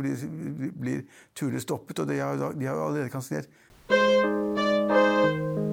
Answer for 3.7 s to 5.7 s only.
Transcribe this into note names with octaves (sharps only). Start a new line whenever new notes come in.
G#3 C5
D#4 G#4 D5
G#3 D5
D#4 G#4 C5 D5
D#3
G#3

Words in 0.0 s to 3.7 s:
Blir, blir turene stoppet. Og de har, de har jo allerede kansellert